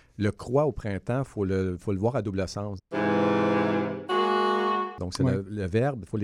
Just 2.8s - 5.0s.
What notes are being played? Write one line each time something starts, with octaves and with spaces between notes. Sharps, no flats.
G#2 C3 E3
G#3 A#3 F#4